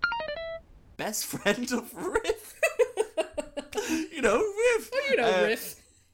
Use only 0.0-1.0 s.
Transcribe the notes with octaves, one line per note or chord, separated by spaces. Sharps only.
F6
A#5
D#5
D5
E5